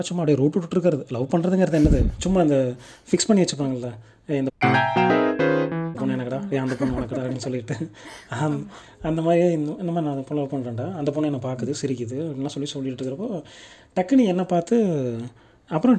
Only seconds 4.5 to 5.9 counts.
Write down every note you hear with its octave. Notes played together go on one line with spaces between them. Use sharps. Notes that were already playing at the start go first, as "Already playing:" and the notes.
A2 C3 F#5 C7 D7
E5 G5 G#5 A#5 G6 G#6
B2 F#3 F5 G5 A#5 E7
C4 D#4 G#4 A#4 B4 E5
D#3 C#4 F4 G#4 B4 C5
E3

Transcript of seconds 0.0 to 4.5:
சும்மா அப்படியே ரூட் விட்டுருக்கிறது லவ் பண்ணுறதுங்கிறது என்னது? சும்மா அந்த ஃபிக்ஸ் பண்ணி வச்சுப்பாங்கல்ல. ஏ இந்த